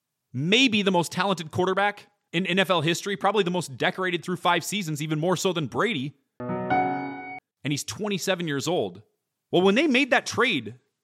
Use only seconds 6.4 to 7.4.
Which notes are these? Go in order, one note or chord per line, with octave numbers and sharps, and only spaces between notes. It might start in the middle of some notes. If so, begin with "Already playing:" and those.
Already playing: B2
F#3
C#3 F#5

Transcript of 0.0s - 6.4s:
maybe the most talented quarterback in NFL history, probably the most decorated through five seasons, even more so than Brady,